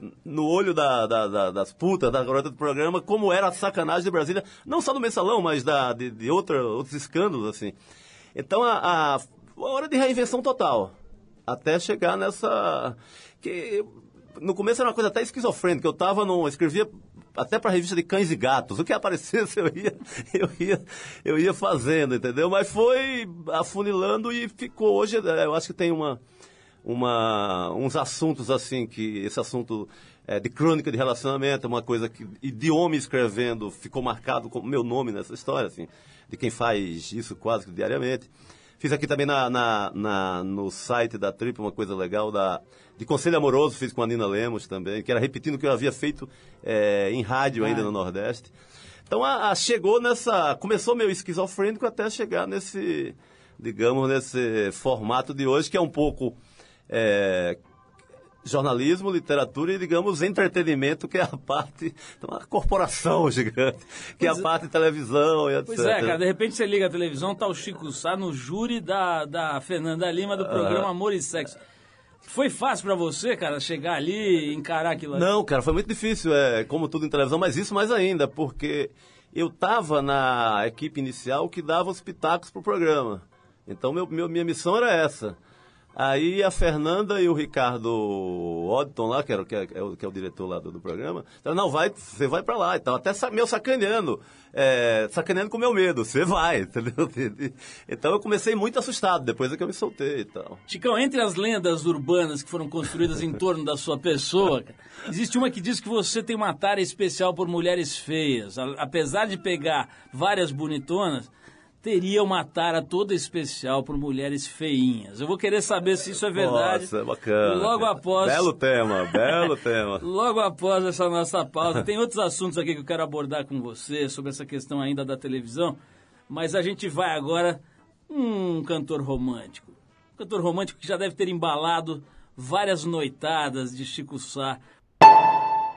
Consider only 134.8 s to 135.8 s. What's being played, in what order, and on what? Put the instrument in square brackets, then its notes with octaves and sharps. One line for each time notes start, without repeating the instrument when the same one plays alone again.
[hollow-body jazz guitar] A5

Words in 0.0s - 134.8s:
no olho da- da- da- das putas, da garota do programa, como era a sacanagem de Brasília, não só do mensalão, mas da, de, de outra, outros escândalos, assim. Então a, a, a hora de reinvenção total até chegar nessa que no começo era uma coisa até esquizofrênica. Eu tava no escrevia até para revista de cães e gatos. O que aparecesse eu ia, eu ia, eu ia fazendo, entendeu? Mas foi afunilando e ficou. Hoje é, eu acho que tem uma, uma, uns assuntos assim que esse assunto é, de crônica de relacionamento uma coisa que e de homem escrevendo ficou marcado com meu nome nessa história assim, de quem faz isso quase que diariamente. Fiz aqui também na, na, na- no site da Trip uma coisa legal da, de Conselho Amoroso, fiz com a Nina Lemos também, que era repetindo o que eu havia feito é, em rádio ainda no Nordeste. Então a, a- chegou nessa. Começou meio esquizofrênico até chegar nesse, digamos, nesse formato de hoje, que é um pouco é, jornalismo, literatura e, digamos, entretenimento, que é a parte. Uma corporação gigante, que é a Pois é. parte de televisão e etc. Pois é, cara, de repente você liga a televisão, tá o Chico Sá no júri da, da Fernanda Lima do programa Amor e Sexo. Foi fácil pra você, cara, chegar ali e encarar aquilo ali? Não, cara, foi muito difícil, é, como tudo em televisão, mas isso mais ainda, porque eu estava na equipe inicial que dava os pitacos pro programa. Então, meu, meu- minha missão era essa. Aí a Fernanda e o Ricardo Oddton lá, que, era, que, é, é o, que é o diretor lá do, do programa, disseram, não, vai, você vai pra lá e tal. Até meu sacaneando, é, sacaneando com meu medo, você vai, entendeu? Então eu comecei muito assustado, depois é que eu me soltei e tal. Chicão, entre as lendas urbanas que foram construídas em torno da sua pessoa, existe uma que diz que você tem uma tara especial por mulheres feias. Apesar de pegar várias bonitonas, teria uma tara toda especial por mulheres feinhas. Eu vou querer saber se isso é verdade. Nossa, bacana. Logo após. Belo tema, belo tema. Logo após essa nossa pausa, tem outros assuntos aqui que eu quero abordar com você sobre essa questão ainda da televisão, mas a gente vai agora um cantor romântico. Um cantor romântico que já deve ter embalado várias noitadas de Chico Sá,